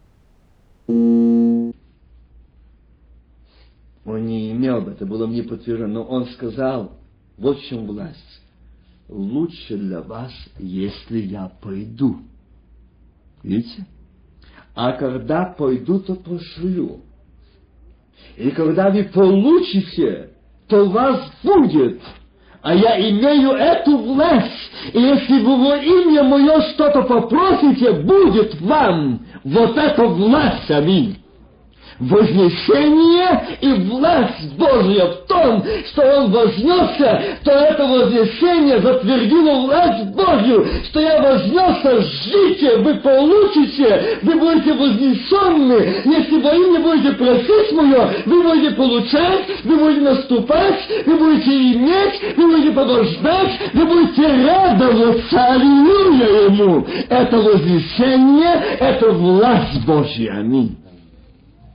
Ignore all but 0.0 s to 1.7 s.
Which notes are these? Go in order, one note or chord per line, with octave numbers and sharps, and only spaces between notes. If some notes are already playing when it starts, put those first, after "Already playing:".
A#2